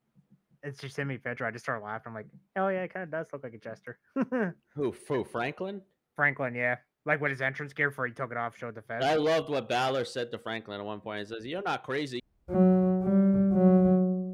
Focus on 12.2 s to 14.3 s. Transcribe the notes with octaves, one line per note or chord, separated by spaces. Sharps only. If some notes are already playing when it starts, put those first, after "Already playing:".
F#3
G3
F#3